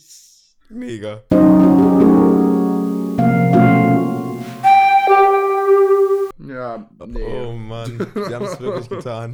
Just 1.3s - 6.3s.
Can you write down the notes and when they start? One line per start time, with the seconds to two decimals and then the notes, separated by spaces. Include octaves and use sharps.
1.31 F#3 C#4 D#4 F#4 C5 D#5
1.60 C#4 F4 F#4
1.78 G4 G#4
2.00 A3 C#4 D#4 F#4 G#4 A#4
3.18 C3 F3 A#3 F5
3.53 B2 A3 C#4 F4 F#4 F5
4.64 G5
5.09 G4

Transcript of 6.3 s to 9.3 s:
Ja, nee. Oh Mann, sie haben es wirklich getan.